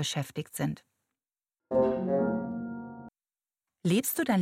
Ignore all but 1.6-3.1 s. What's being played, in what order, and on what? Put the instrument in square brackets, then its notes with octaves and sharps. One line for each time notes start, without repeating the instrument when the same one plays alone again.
[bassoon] C3 [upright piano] A#3
[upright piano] F#3
[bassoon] C#3
[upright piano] A#3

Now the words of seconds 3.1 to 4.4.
Lebst du dein